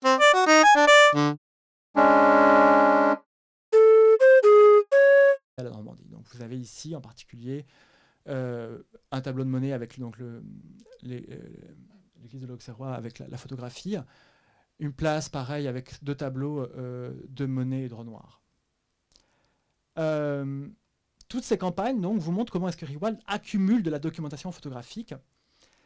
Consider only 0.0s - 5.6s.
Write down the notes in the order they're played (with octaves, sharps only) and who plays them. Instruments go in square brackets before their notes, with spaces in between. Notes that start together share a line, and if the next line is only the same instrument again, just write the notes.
[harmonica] C4
D5
F#4
D#4
G#5
D4
D5
D3
[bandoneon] G#3 C#4 D4
[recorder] A4
C5
G#4
C#5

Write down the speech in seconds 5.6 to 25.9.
à la Normandie. Donc vous avez ici en particulier euh, un tableau de monnaie avec donc, euh, l'église de l'Auxerrois avec la, photographie, une place pareille avec deux tableaux de monnaie et de Renoir. Toutes ces campagnes donc, vous montrent comment est-ce que accumule de la documentation photographique